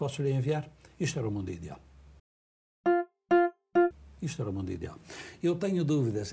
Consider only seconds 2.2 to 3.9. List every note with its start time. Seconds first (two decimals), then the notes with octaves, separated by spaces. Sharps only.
2.86 F4
3.31 F4
3.75 F4